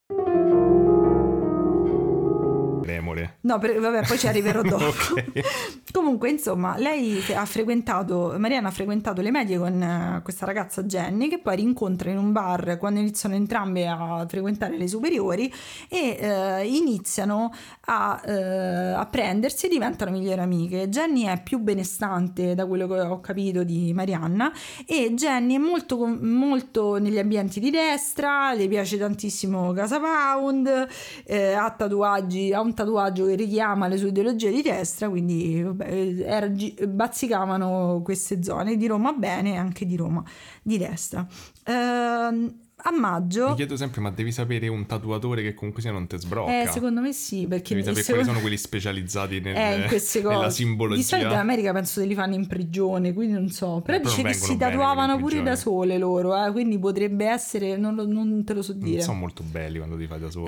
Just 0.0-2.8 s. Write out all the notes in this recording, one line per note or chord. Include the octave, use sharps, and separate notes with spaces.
G4
F#4
F4
F3 E4
C2 F4
F3 G4
F3 G#4
C2
C2
C2 D#4
E4
F3 F4
F#4
E2 G4
C#3 F#4
E3 G4
E3 G#4
C#3 G4